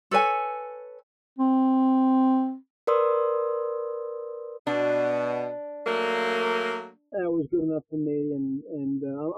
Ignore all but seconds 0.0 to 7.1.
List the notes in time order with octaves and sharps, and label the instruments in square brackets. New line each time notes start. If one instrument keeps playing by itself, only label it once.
[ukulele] A4 B4 C#5 G#5
[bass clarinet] C4
[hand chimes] A#4 B4 D5 C6 D#6 E6
[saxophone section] B2 [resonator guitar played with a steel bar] D4
[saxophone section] F#3 A3 A#3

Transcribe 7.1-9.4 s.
that was good enough for me. And and uh,